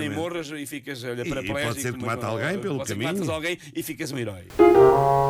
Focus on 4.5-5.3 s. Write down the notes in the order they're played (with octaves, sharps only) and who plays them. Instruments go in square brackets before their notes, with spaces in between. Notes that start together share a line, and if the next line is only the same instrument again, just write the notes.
[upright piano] F4 G#4
[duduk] C3 [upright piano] G4 A#4
[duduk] C#3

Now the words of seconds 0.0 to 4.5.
nem morras e ficas olha, E- para e pode ser que mate alguém pelo pode ser que caminho. matas alguém e ficas um herói.